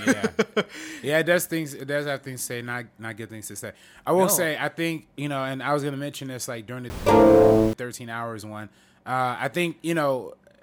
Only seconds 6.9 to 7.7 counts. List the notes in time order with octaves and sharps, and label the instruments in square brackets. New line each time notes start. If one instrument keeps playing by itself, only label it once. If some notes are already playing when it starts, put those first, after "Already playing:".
[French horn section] A2 [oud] F3 A#3 D4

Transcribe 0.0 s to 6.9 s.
yeah, yeah. It does things. It does have things to say, not not good things to say. I will No. say, I think you know, and I was going to mention this like during the